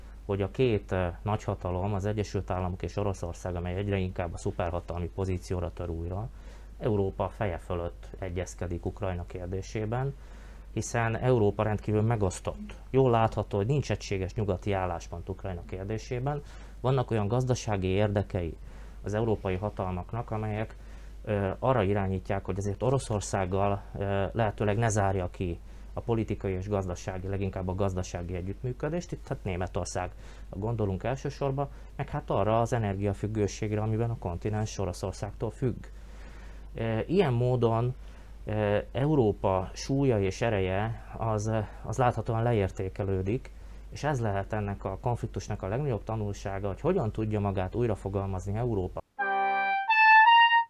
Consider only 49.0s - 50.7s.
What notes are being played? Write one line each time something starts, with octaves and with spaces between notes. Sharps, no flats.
G3 C4 G4 G5
A5
A#5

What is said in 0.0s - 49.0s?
hogy a két nagyhatalom, az Egyesült Államok és Oroszország, amely egyre inkább a szuperhatalmi pozícióra tör újra, Európa feje fölött egyezkedik Ukrajna kérdésében, hiszen Európa rendkívül megosztott. Jól látható, hogy nincs egységes nyugati álláspont Ukrajna kérdésében. Vannak olyan gazdasági érdekei az európai hatalmaknak, amelyek ö, arra irányítják, hogy azért Oroszországgal ö, lehetőleg ne zárja ki a politikai és gazdasági, leginkább a gazdasági együttműködést, itt hát Németország gondolunk elsősorban, meg hát arra az energiafüggőségre, amiben a kontinens Oroszországtól függ. Ilyen módon Európa súlya és ereje az, az láthatóan leértékelődik, és ez lehet ennek a konfliktusnak a legnagyobb tanulsága, hogy hogyan tudja magát újrafogalmazni Európa,